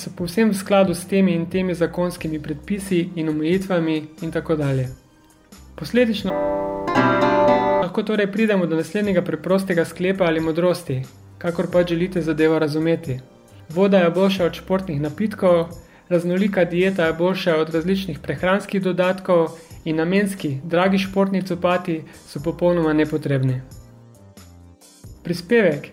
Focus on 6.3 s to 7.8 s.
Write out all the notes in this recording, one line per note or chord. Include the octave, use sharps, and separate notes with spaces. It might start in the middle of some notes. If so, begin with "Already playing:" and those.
Already playing: E3 G3 B3 D4
F4
B2 G3 C4 E4
D4 F4
B3 D4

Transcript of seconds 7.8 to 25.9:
lahko torej pridemo do naslednjega preprostega sklepa ali modrosti, kakor pa želite zadevo razumeti. Voda je boljša od športnih napitkov, raznolika dieta je boljša od različnih prehranskih dodatkov in namenski, dragi športni copati so popolnoma nepotrebni. Prispevek